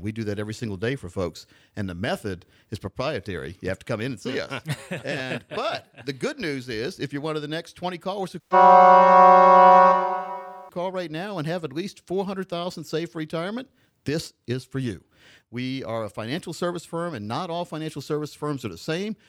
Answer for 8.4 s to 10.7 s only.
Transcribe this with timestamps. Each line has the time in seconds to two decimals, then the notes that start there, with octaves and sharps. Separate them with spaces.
8.53 F#3 G3 F#4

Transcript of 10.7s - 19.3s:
call right now and have at least 400,000 saved for retirement, this is for you. We are a financial service firm, and not all financial service firms are the same.